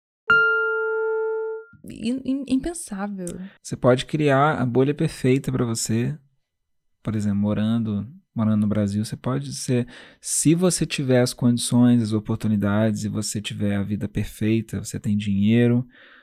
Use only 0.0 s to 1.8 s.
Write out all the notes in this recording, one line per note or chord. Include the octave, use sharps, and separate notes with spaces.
A4 F6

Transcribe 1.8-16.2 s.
impensável. Você pode criar a bolha perfeita para você. Por exemplo, morando, morando no Brasil, você pode ser, se você tiver as condições, as oportunidades e você tiver a vida perfeita, você tem dinheiro,